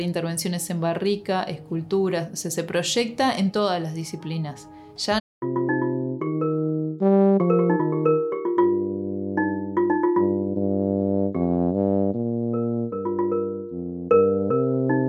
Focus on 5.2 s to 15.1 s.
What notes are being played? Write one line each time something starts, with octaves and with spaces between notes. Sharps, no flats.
C3 F4
F4
D#4
F4
D#3 G4
A#4
G3
F3 G4
A#4
G4
D#4
D#3 F4
G4
A#4
G4
F4
G2 F4
D#4
F4
D#4
F4
G2 F4
G2
F2 G4
G2
A#2
A#4
G2 A#4
F4
F4
A#4
F2
G2 A#4
C3 A#4
D#4